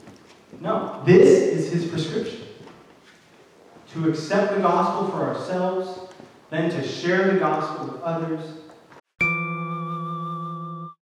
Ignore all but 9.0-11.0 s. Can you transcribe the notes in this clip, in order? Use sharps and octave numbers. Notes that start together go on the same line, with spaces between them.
E3 F3 D6 D7